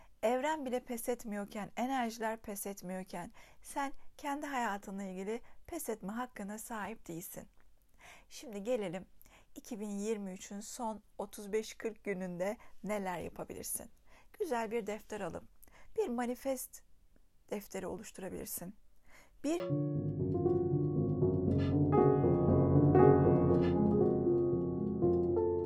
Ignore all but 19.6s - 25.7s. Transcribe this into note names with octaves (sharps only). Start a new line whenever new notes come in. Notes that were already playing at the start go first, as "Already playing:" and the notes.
Already playing: F3 C#5
D3
G#1
F#2
F4
F3 F#4
D3
G#1
F#2
F#1
D3
G#4
F#1 F#4
F2
F#1
D3
F#4
F#1 G#4
F2
F2
G#3
G#4
F2 F#4
F3
F2
G#3
F2 F4
F3
A4